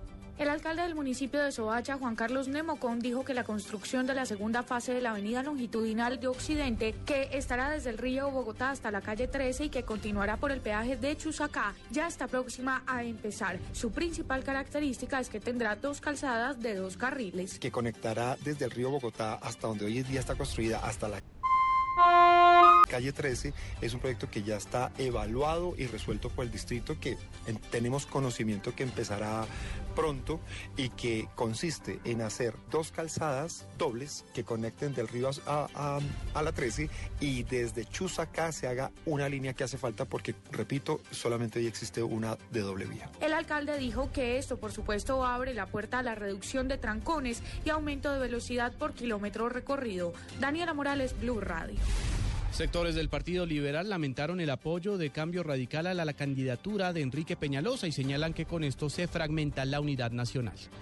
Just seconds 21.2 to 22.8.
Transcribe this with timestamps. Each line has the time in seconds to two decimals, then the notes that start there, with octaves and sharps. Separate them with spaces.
21.44 C6
21.98 F4
22.62 D#6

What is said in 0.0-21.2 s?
El alcalde del municipio de Soacha, Juan Carlos Nemocón, dijo que la construcción de la segunda fase de la avenida longitudinal de Occidente, que estará desde el río Bogotá hasta la calle 13 y que continuará por el peaje de Chusacá, ya está próxima a empezar. Su principal característica es que tendrá dos calzadas de dos carriles. Que conectará desde el río Bogotá hasta donde hoy en día está construida, hasta la